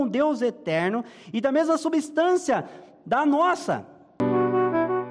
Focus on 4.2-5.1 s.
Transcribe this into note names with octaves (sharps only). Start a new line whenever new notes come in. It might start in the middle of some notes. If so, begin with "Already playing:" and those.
Already playing: B2 G3 B3 D4
F#4
F#4
E4
F#4